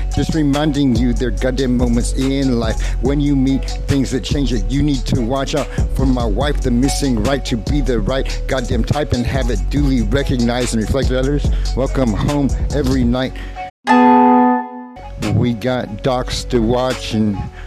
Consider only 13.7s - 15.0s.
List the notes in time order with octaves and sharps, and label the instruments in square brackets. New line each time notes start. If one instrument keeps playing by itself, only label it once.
[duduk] B3 [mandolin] G#4 A5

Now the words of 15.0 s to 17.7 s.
We got docs to watch and